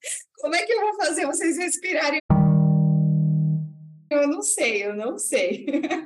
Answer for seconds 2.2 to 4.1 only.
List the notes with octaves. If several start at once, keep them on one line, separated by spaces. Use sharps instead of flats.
D#3 G3